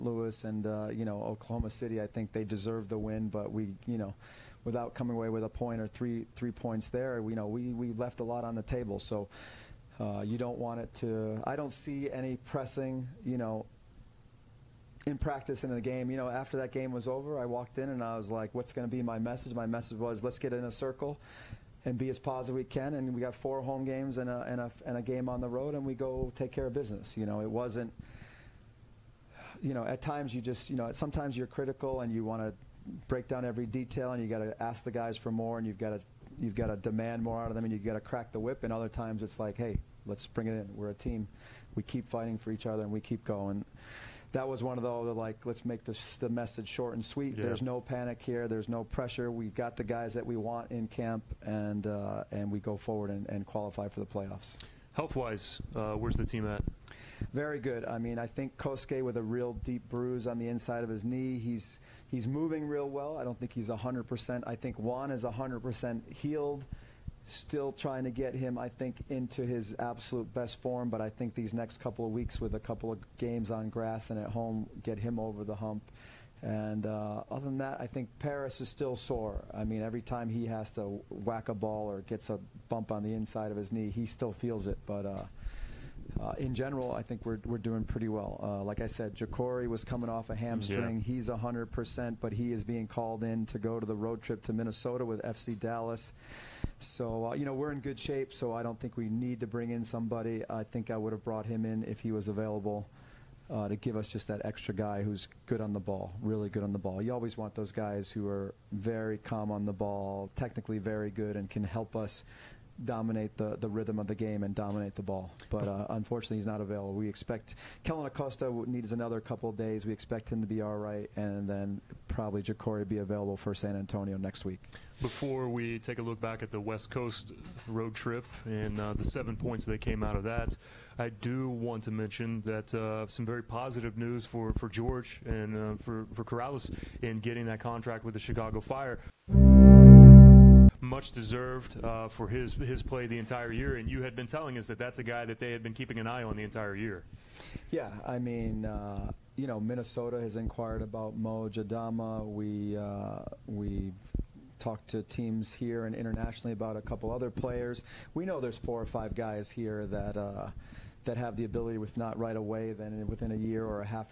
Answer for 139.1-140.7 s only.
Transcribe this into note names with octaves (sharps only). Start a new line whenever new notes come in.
C2 G3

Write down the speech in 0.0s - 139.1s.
Louis and uh, you know Oklahoma City. I think they deserved the win, but we you know without coming away with a point or three three points there, you know we we left a lot on the table. So uh, you don't want it to. I don't see any pressing. You know. In practice in the game, you know, after that game was over, I walked in and I was like, "What's going to be my message?" My message was, "Let's get in a circle, and be as positive we can. And we got four home games and a, and a, and a game on the road, and we go take care of business. You know, it wasn't. You know, at times you just, you know, sometimes you're critical and you want to break down every detail, and you got to ask the guys for more, and you've got to, you've got to demand more out of them, and you've got to crack the whip. And other times it's like, hey, let's bring it in. We're a team. We keep fighting for each other, and we keep going. That was one of those like, let's make this the message short and sweet. Yeah. There's no panic here. There's no pressure. We've got the guys that we want in camp, and uh, and we go forward and, and qualify for the playoffs. Health wise, uh, where's the team at? Very good. I mean, I think Kosuke with a real deep bruise on the inside of his knee. He's he's moving real well. I don't think he's 100%. I think Juan is 100% healed Still trying to get him, I think, into his absolute best form. But I think these next couple of weeks, with a couple of games on grass and at home, get him over the hump. And uh, other than that, I think Paris is still sore. I mean, every time he has to whack a ball or gets a bump on the inside of his knee, he still feels it. But uh, uh, in general, I think we're, we're doing pretty well. Uh, like I said, Jacori was coming off a hamstring. Yeah. He's 100%, but he is being called in to go to the road trip to Minnesota with FC Dallas. So, uh, you know, we're in good shape, so I don't think we need to bring in somebody. I think I would have brought him in if he was available. Uh, to give us just that extra guy who's good on the ball, really good on the ball. You always want those guys who are very calm on the ball, technically very good, and can help us dominate the, the rhythm of the game and dominate the ball. But uh, unfortunately, he's not available. We expect Kellyn Acosta needs another couple of days. We expect him to be all right, and then probably Jacori be available for San Antonio next week. Before we take a look back at the West Coast road trip and uh, the seven points that came out of that, I do want to mention that uh, some very positive news for, for George and uh, for, for Corrales in getting that contract with the Chicago Fire.